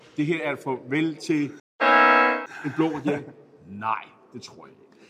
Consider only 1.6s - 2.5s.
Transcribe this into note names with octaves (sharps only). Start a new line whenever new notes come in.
A#3 B3 C#4 D#4 E5